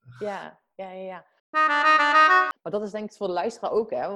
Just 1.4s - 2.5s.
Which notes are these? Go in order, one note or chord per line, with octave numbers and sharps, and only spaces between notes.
D#4
D4
D#4
D4
D#4
F#4